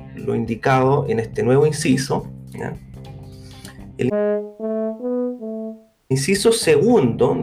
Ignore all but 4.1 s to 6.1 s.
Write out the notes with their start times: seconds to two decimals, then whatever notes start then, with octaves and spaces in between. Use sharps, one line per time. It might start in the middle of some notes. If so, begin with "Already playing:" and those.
Already playing: G#3
4.60 A3
5.00 B3
5.41 A3